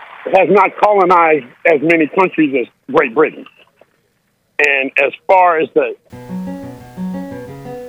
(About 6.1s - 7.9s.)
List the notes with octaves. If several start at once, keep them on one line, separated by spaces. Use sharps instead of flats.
B2
F#3
C#4
B2
B2
F#3
C#4
B2
C#3
B3